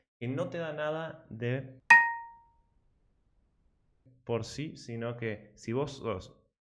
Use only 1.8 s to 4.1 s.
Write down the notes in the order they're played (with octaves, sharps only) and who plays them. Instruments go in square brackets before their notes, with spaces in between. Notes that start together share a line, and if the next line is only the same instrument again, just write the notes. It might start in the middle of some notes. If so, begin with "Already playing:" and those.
[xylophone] A#5 A#6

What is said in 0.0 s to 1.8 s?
que no te da nada de